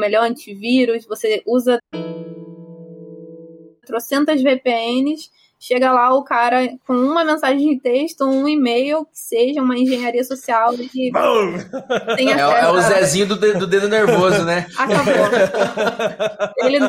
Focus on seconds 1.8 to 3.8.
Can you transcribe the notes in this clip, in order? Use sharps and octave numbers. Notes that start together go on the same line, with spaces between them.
E3 F3 D#4 E4 A4 B4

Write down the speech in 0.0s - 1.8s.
melhor antivírus, você usa